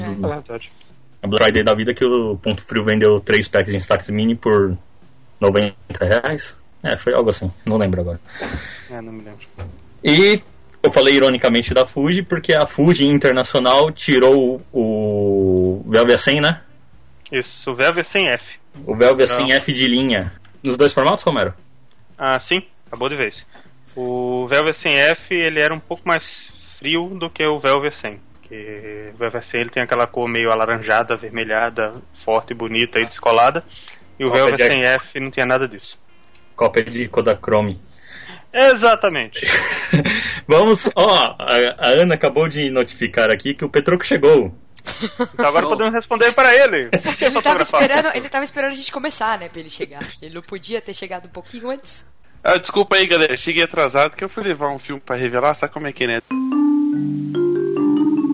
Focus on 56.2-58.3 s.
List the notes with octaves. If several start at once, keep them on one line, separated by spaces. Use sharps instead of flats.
C4
D4
D3 G3
F4
G4
C#3 E3 G#3 D4
D#4
C#4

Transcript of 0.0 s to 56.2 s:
É verdade. a Black Friday da vida que o Ponto Frio vendeu 3 packs de Instax Mini por 90 reais. É, foi algo assim, não lembro agora. É, não me lembro. E eu falei ironicamente da Fuji, porque a Fuji Internacional tirou o Velvia 100, né? Isso, o Velvet sem F. O Velvia Não. 100F de linha. Nos dois formatos, Romero? Ah, sim, acabou de vez. O Velvet 100F ele era um pouco mais frio do que o Velvet 100. Porque o Velvet 100 ele tem aquela cor meio alaranjada, avermelhada, forte, bonita e descolada. E o Cópia Velvet de- 100F não tinha nada disso. Cópia de Kodachrome. Exatamente. Vamos, ó, a, a Ana acabou de notificar aqui que o Petroco chegou. Então agora podemos responder para ele. Ele tava, fotografar? esperando, ele tava esperando a gente começar, né, pra ele chegar. Ele não podia ter chegado um pouquinho antes. Ah, desculpa aí, galera. Cheguei atrasado que eu fui levar um filme pra revelar. Sabe como é que é, né?